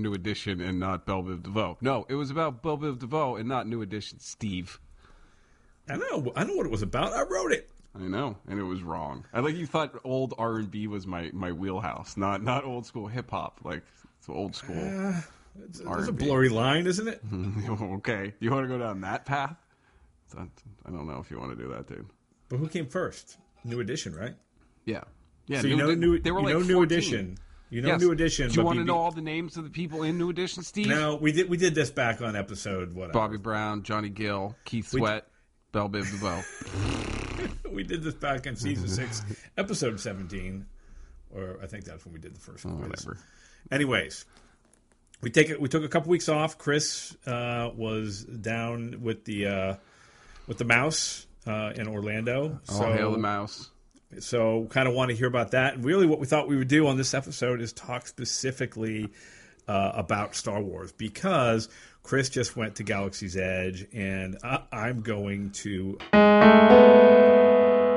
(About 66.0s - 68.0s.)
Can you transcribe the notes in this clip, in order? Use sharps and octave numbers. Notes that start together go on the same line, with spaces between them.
G#3
A3
B3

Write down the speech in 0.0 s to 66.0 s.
New Edition and not Bell Biv DeVoe. No, it was about Bell Biv DeVoe and not New Edition. Steve. I know. I know what it was about. I wrote it. I know, and it was wrong. I like you thought old R and B was my, my wheelhouse, not not old school hip hop. Like it's old school. Uh, it's, it's a blurry line, isn't it? okay, you want to go down that path? I don't know if you want to do that, dude. But who came first? New Edition, right? Yeah, yeah. So you know new. They were you like know New Edition. You know Yes. New Edition. Do you want to know all the names of the people in New Edition, Steve? No, we did. We did this back on episode what? Bobby Brown, Johnny Gill, Keith Sweat, Bell Biv DeVoe. we did this back in season six, episode seventeen, or I think that's when we did the first one. Oh, whatever. Anyways, we take it. We took a couple weeks off. Chris uh, was down with the uh, with the mouse uh, in Orlando. All so hail the mouse. so kind of want to hear about that. And really, what we thought we would do on this episode is talk specifically uh, about Star Wars because Chris just went to Galaxy's Edge, and I, I'm going to